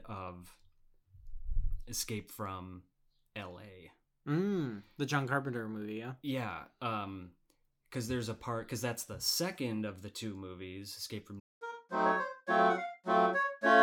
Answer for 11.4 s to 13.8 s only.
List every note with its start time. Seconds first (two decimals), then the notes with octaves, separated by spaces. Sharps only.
11.62 A#4
11.91 F#3 A3 C4 D#4 C5
12.05 C#5
12.19 C5
12.48 F#3 A3 C4 F4 C#5
12.69 F#5
12.77 F5
13.05 F#3 A3 C4 F4
13.34 C#5
13.63 A3 C#4 F4 C#5